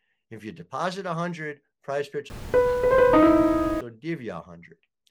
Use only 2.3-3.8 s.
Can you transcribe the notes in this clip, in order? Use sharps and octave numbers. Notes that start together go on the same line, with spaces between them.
B4
B4
C5
B4
D#4
E4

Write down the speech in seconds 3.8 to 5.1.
will give you 100.